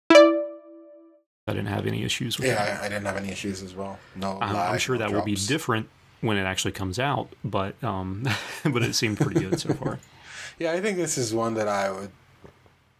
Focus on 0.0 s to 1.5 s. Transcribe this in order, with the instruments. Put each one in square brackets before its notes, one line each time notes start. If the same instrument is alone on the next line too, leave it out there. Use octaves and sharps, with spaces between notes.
[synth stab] E4 D5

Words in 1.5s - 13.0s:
I didn't have any issues with it. Yeah. I, I didn't have any issues as well. No, I'm, I'm sure no that will be different when it actually comes out, but um, but it seemed pretty good so far. Yeah, I think this is one that I would